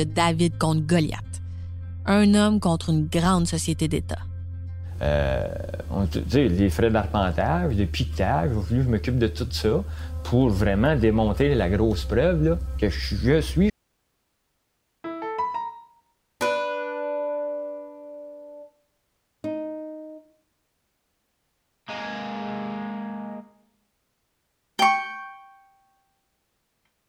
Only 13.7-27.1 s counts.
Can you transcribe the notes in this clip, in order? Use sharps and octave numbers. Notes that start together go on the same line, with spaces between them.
E4
A4
B5
A#5
D4 B4
D#4
G#3 A#3
G5 C#6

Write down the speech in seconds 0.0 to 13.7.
David contre Goliath. Un homme contre une grande société d'État. Euh, on- les frais d'arpentage, de piquetage, je m'occupe de tout ça pour vraiment démonter la grosse preuve que je, suis